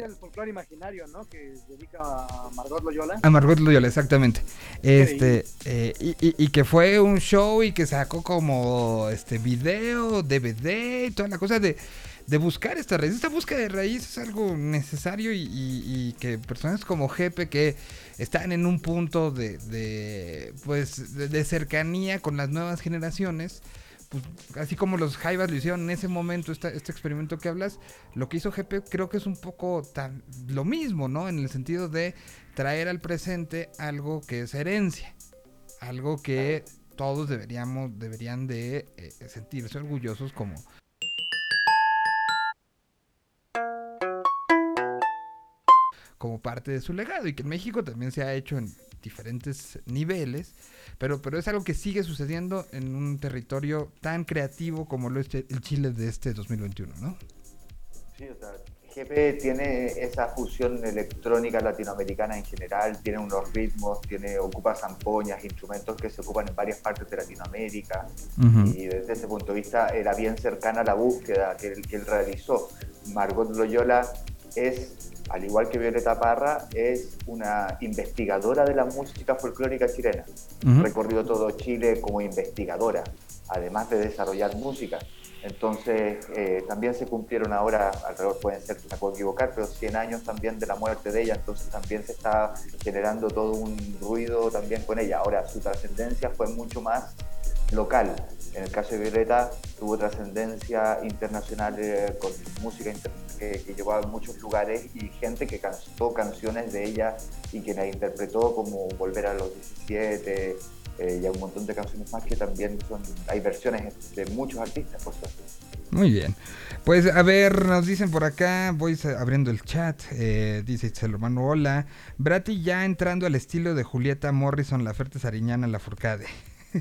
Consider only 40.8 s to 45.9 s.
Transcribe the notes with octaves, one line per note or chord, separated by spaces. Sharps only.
F7
F#7
A6
G#6
A5
A6
F6
A#3
F#3
C#6
E4
B2
A5
C6